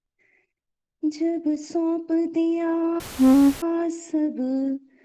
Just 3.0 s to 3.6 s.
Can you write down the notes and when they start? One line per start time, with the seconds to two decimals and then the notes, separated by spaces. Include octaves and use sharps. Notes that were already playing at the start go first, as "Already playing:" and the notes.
3.19 C4
3.34 C#4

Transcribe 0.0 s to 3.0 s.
जब सौंप दिया